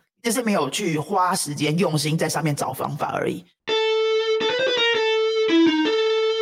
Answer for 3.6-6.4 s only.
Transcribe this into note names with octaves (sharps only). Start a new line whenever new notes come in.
A4
A4
B4
C5
B4
A#4
A4
E4
D#4
A4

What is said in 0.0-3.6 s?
只是没有去花时间用心在上面找方法而已。